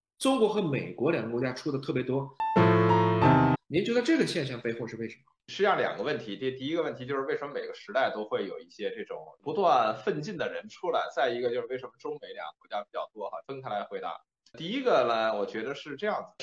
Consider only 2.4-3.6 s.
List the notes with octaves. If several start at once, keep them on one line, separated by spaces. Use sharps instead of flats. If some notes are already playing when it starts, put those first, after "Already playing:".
Already playing: A5
A2 F3 A3
A#5
E2 C3 D#3 A5